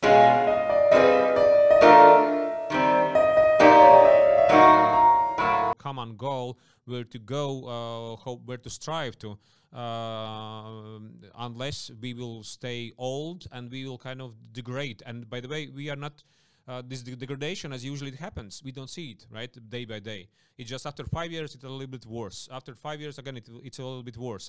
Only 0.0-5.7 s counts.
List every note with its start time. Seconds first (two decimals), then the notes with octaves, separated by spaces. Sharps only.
0.03 B2 G#3 C#4 F4 G#4 F5
0.47 D#5
0.70 D5
0.91 G3 C4 F4 G#4 B4 D#5
1.36 D5
1.71 D#5
1.81 E3 A3 D4 F4 A#4 E5
2.70 D#3 G3 C4
3.15 D#5
3.37 D#5
3.59 A#2 F3 A#3 D#4 G4 D5
3.70 D5
3.82 C#5
3.93 D#5
4.05 E5
4.26 F5
4.38 E5
4.48 A2 F#3 A#3 D#4 F#4 F5
4.93 A#5
5.38 A2 F#3 A#3 B5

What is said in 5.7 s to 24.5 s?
common goal, where to go, uh, where to strive to, uh, unless we will stay old and we will kind of degrade. And by the way, we are not uh, this degradation as usually it happens. We don't see it right day by day. It's just after five years it's a little bit worse. After five years again it, it's a little bit worse.